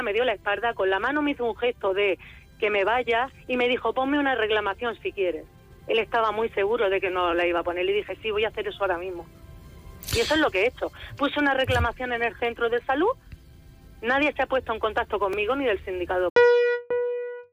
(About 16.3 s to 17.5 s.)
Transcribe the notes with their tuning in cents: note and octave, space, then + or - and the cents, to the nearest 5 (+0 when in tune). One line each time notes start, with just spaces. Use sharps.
B4 -45
B4 -30